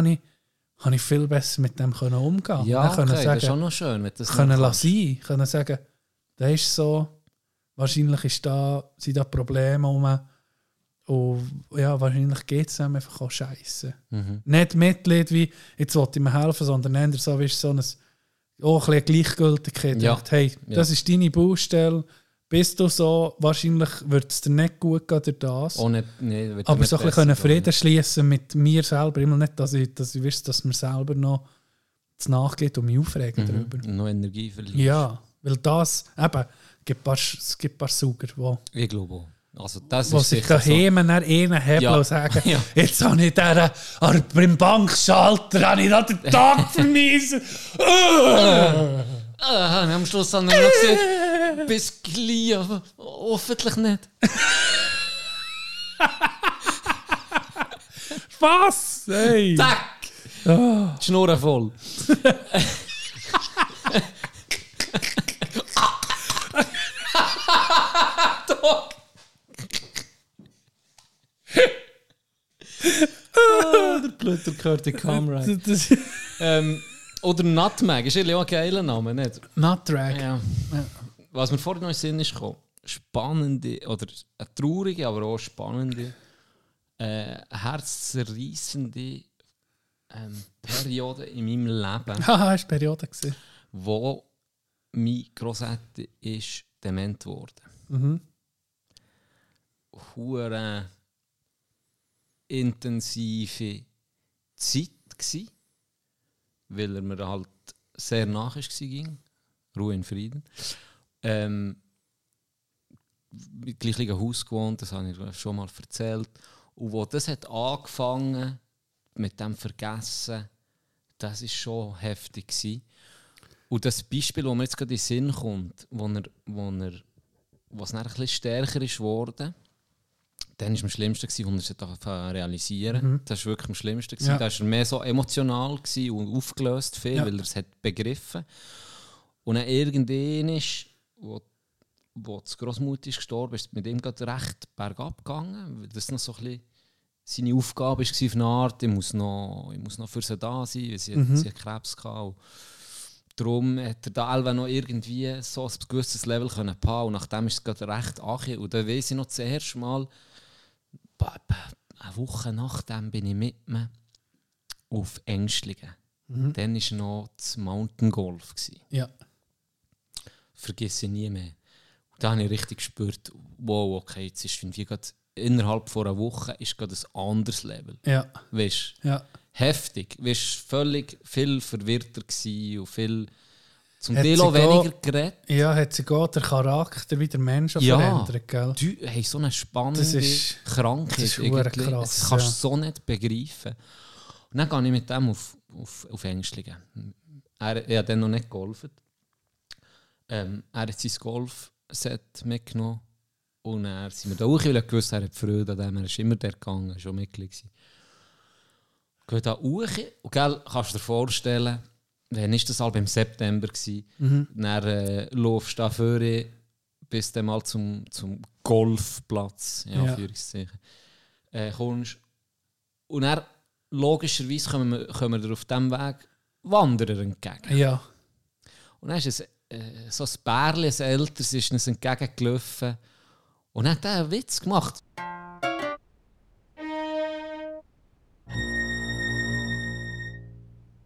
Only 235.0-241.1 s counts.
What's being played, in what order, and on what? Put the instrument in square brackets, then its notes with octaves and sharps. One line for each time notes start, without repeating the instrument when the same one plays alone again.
[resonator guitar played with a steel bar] F3
E4 C#5 F5
D4 G4
[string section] D#4
A#1 A#6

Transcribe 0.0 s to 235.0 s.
habe ich, habe ich viel besser mit dem können umgehen Ja, können okay, das ist schon noch schön, wenn das können lassen, können sagen, das ist so, wahrscheinlich ist da, sind da Probleme rum. Und ja, wahrscheinlich geht es einem einfach auch scheiße. Mhm. Nicht Mitglied wie, jetzt wollte ich mir helfen, sondern eher so, wie so ein, auch ein bisschen Gleichgültigkeit. Ja. Denkt, Hey, das ist deine Baustelle, bist du so, wahrscheinlich wird es dir nicht gut gehen durch das. Ohne, nee, wird Aber nicht so ein bisschen. Frieden schließen mit mir selber. Immer nicht, dass ich, dass ich wüsste, dass mir selber noch zu nachgeht und mich aufregen darüber. Mhm. Noch Energie verlieren. Ja, weil das, eben, gibt ein paar, es gibt ein paar Sauger, die Ich glaube auch. Also das ist sich sicher so. daheim nach einen hebeln Ja. sagen, Ja. jetzt habe ich diesen, aber beim Bankschalter habe ich da den Tag vermiesen. Äh. Ah, am Schluss haben wir noch gesagt, bis gleich, aber hoffentlich nicht. Was? Hey. Zack! Die Schnurren voll. Doch. Ah, der Blöder gehört. Das- das- Ähm, oder Nutmeg, ist eigentlich auch ein geiler Name, nicht? Drag. Ja. Was mir vorhin noch in Sinn ist gekommen, spannende, oder eine traurige, aber auch spannende, äh, herzzerreißende ähm, Periode in meinem Leben, Haha, war Periode. gewesen. wo mein Grossette ist dement geworden. Mhm. Hure intensive Zeit gsi, weil er mir halt sehr nach ging. Ruhe in Frieden. Ähm, im gleichen Haus gewohnt, das habe ich schon mal erzählt. Und wo das hat angefangen mit dem Vergessen, das ist schon heftig gsi. Und das Beispiel, das mir jetzt gerade in den Sinn kommt, wo er, wo er was dann ein bisschen stärker ist geworden, dann war am schlimmsten, gewesen, als er es realisieren Das war wirklich am schlimmsten. gewesen. Ja. Da war er mehr so emotional und aufgelöst, viel, Ja. weil er es hat begriffen Und dann irgendwann ist, wo, wo das Großmutter ist gestorben ist, mit ihm gerade recht bergab gegangen, weil das noch so ein bisschen seine Aufgabe war auf eine Art, ich muss noch, ich muss noch für sie da sein, weil sie, Mhm. sie hat Krebs. Und Darum hat er da Alva noch irgendwie so ein gewisses Level können paaren und nachdem ist es gerade recht achi. Und dann weiss ich noch das erste Mal, eine Woche nachdem bin ich mit ihm auf Ängstlingen. Dann war noch das Mountain Golf. Ja. Vergesse ich nie mehr. Und da habe ich richtig gespürt, wow, okay, jetzt ist irgendwie gerade innerhalb von einer Woche ist gerade ein anderes Level. Ja. Weißt? Ja. heftig. Du warst völlig viel verwirrter und viel zum Hat Teil auch weniger geredet. Ja, hat sich auch der Charakter wie der Mensch auch Ja. verändert, gell? Du hast so eine spannende Das ist- Krankheit. das ist irgendwie. krass, das kannst du ja. so nicht begreifen. Und dann gehe ich mit dem auf, auf, auf Ängstlingen. Er, er hat dann noch nicht geholfen. Ähm, er hat sein Golfset mitgenommen und er sind wir da hoch, weil er gewusst er hat Freude an dem. Er ist immer der gegangen, schon Mitglied. Geht da hoch und gell, kannst du dir vorstellen, wann ist das halt im September gewesen? Mhm. Dann äh, laufst du da vorne bis dann mal zum, zum Golfplatz, ja, Ja. Anführungszeichen, äh, kommst. Und dann, logischerweise, kommen wir, kommen wir dir auf diesem Weg Wanderer entgegen. Ja. Und dann ist es, äh, so ein Bärli, ein älteres, ist uns entgegengelaufen. Und dann hat er einen Witz gemacht,